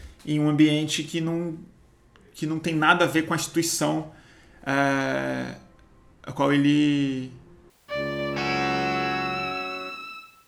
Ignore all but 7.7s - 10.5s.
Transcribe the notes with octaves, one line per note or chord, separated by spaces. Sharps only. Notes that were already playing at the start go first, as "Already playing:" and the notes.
C#2 D5
C#4 F#4 E6